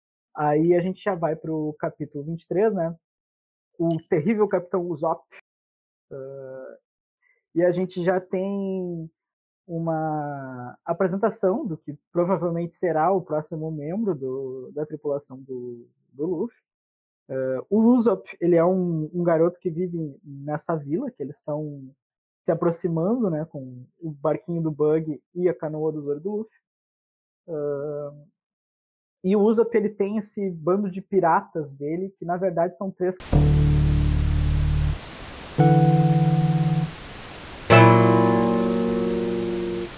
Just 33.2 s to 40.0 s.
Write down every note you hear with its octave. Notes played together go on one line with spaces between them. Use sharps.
D1 D3
D3 E3 F#5
A#2 F#3 E4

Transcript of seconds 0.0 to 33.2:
Aí a gente já vai pro capítulo 23, né? O terrível Capitão Usopp. Uh, e a gente já tem uma apresentação do que provavelmente será o próximo membro do, da tripulação do, do Luffy. Uh, o Usopp, ele é um, um, garoto que vive nessa vila, que eles estão se aproximando, né, com o barquinho do Bug e a canoa do Zoro do Luffy. Uh, e o Usopp, ele tem esse bando de piratas dele, que na verdade são três